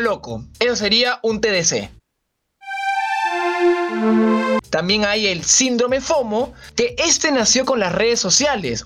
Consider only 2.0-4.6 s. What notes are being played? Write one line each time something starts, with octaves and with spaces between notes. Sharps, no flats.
G5
A5
F4
A3
C5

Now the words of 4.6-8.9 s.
También hay el síndrome FOMO, que este nació con las redes sociales.